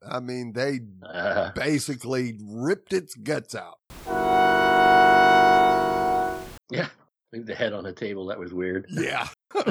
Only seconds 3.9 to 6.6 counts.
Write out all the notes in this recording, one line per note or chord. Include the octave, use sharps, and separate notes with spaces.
G1 E4 F#4 A#4 F#5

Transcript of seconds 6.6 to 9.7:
yeah. Leave the head on the table. That was weird. Yeah.